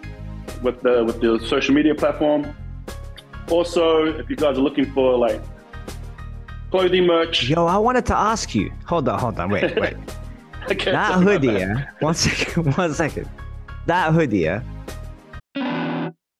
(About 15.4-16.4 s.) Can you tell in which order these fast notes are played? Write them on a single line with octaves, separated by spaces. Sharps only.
C#4 B3 D4 E3 F#4